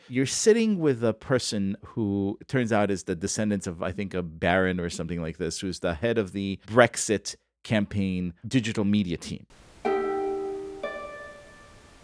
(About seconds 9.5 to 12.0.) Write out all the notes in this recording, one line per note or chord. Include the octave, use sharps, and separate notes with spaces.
D#4 G4 A4 G5
D5